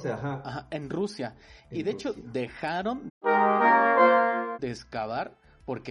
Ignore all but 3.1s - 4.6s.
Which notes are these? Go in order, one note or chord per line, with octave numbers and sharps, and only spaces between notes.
G#3 D#4 G4 A#4
A#3 C#4 F4 A#4
A#3 F4 C5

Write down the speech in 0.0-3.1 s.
ajá. en Rusia. y de hecho, dejaron